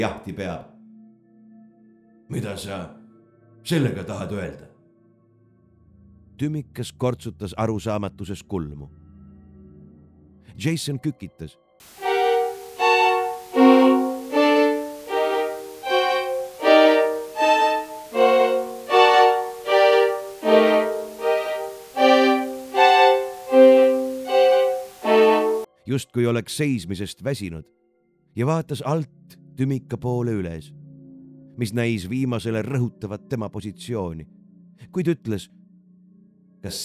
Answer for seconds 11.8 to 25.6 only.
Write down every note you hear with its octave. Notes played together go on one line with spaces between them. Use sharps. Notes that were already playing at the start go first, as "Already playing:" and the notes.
G4 A#4 F#5
F#4 A#4 F#5 A5
C4 F#4 A#4
D4 A4 D5 A5
D#4 G4 A#4
F#4 C5 G5
D#4 G4 A#4 D5
D#4 A4 D#5 A5
A#3 F#4 C5 F#5
F#4 A#4 D5 F#5 A5
G4 A#4 D5
A3 D#4 G4 A#4 D#5
G4 A#4 D#5
C4 G4 D5 G5
G4 C5 F#5 A5
C4 G4 C5
G4 C5 F#5
A3 D#4 F#4 A4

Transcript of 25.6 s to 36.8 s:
justkui oleks seismisest väsinud ja vaatas alt tümika poole üles, mis näis viimasele rõhutavat tema positsiooni kuid ütles. kas